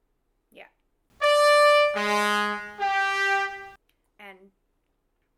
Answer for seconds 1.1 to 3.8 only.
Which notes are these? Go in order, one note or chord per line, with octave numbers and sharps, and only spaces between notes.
D5
G#3
G4